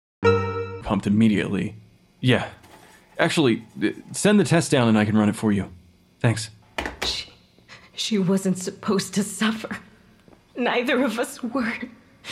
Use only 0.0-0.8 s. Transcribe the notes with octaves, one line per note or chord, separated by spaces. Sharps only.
G2 A#4 E6